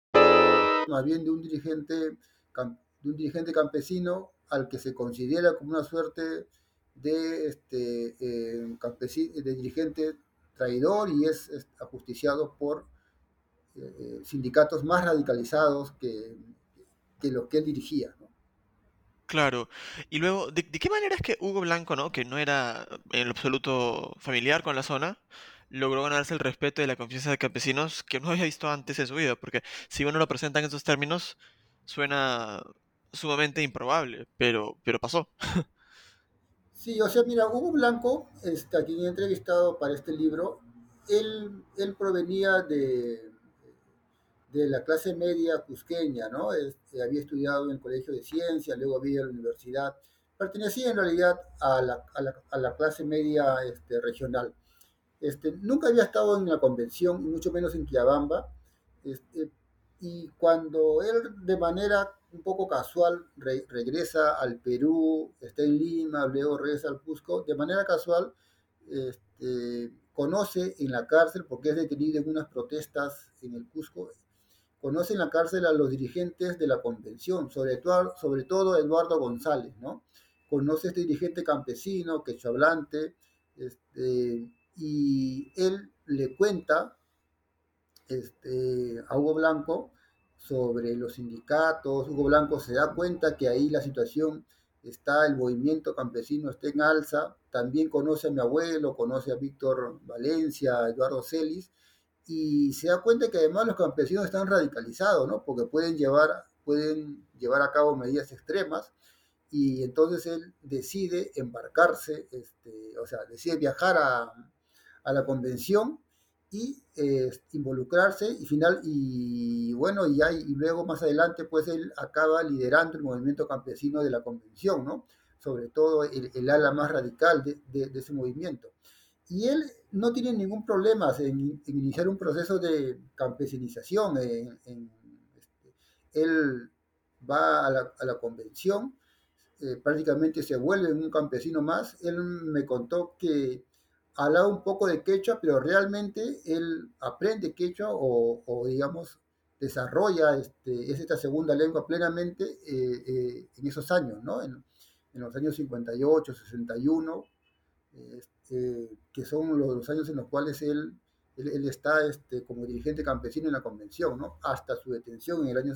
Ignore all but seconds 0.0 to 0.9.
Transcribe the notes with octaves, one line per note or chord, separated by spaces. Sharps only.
F2 D#4 G#4 A#4 B4 D5 E6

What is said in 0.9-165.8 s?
más bien de un dirigente, de un dirigente campesino al que se considera como una suerte de, este, de dirigente traidor y es ajusticiado por eh, sindicatos más radicalizados que, que lo que él dirigía. Claro. Y luego, ¿de, qué manera es que Hugo Blanco, ¿no? que no era en absoluto familiar con la zona, logró ganarse el respeto y la confianza de campesinos que no había visto antes en su vida? Porque si uno lo presenta en esos términos, suena sumamente improbable, pero, pero pasó. Sí, o sea, mira, Hugo Blanco, este, a quien he entrevistado para este libro, él, él provenía de, de la clase media cusqueña, ¿no? Este, había estudiado en el Colegio de Ciencias, luego había a la universidad. Pertenecía en realidad a la, a la, clase media este, regional. Este, nunca había estado en la convención, mucho menos en Quiabamba. Este, y cuando él de manera un poco casual regresa al Perú, está en Lima, luego regresa al Cusco, de manera casual este, conoce en la cárcel, porque es detenido en unas protestas en el Cusco, conoce en la cárcel a los dirigentes de la convención, sobre todo, sobre todo Eduardo González, ¿no? Conoce a este dirigente campesino, quechohablante, este, y él le cuenta este, a Hugo Blanco sobre los sindicatos. Hugo Blanco se da cuenta que ahí la situación está, el movimiento campesino está en alza. También conoce a mi abuelo, conoce a Víctor Valencia, a Eduardo Celis, y se da cuenta que además los campesinos están radicalizados, ¿no? Porque pueden llevar, pueden llevar a cabo medidas extremas y entonces él decide embarcarse, este, o sea, decide viajar a, a la convención y eh, involucrarse y final y bueno y, y luego más adelante pues él acaba liderando el movimiento campesino de la convención no sobre todo el, ala más radical de, de, ese movimiento. Y él no tiene ningún problema en, iniciar un proceso de campesinización en, este, él va a la, a la convención eh, prácticamente se vuelve un campesino más. Él me contó que habla un poco de quechua, pero realmente él aprende quechua o, digamos, desarrolla este, esta segunda lengua plenamente eh, eh, en esos años, ¿no? En, los años 58, 61, este, que son los, años en los cuales él, él, está este, como dirigente campesino en la convención, ¿no? Hasta su detención en el año